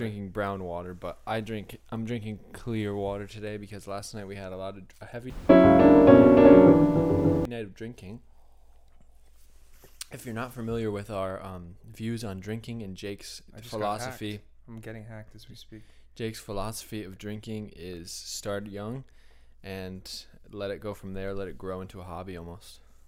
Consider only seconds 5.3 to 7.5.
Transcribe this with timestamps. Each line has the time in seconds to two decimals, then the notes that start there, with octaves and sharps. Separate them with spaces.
5.49 F#3 C#4 E4
5.64 C#2
5.79 A#3 D4
5.93 A#3
6.07 B2 C#4
6.22 B2
6.37 A#3 D4
6.45 C#4
6.51 F#3 D4
6.66 E3
6.81 E3
6.95 E3
7.09 F#1
7.24 E3